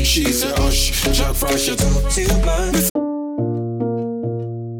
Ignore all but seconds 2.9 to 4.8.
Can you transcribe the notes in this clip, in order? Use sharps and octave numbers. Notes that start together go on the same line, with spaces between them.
D4
A#2
A#3
A#2